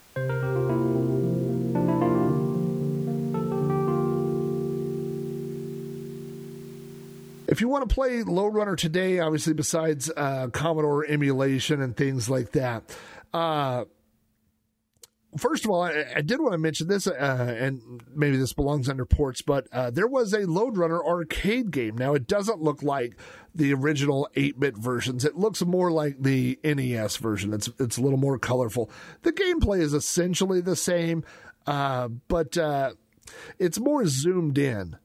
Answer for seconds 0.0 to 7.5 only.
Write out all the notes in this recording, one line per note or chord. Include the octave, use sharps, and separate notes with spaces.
C3 C5
A#4
C3 G4
F4
A#3 E4
C3
F3
A#3
F3 D4
E4
A#3 F4
G4
D3
F3
D3
A#3
F3 A4
G4
D3
G4
A#3 F4